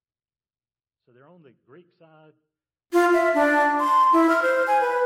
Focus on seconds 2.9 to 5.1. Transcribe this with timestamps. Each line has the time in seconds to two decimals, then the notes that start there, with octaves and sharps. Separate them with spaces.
2.93 F4
3.13 E5
3.34 D4
3.80 C6
4.13 E4
4.29 F6
4.42 C5
4.67 G#5
4.81 B4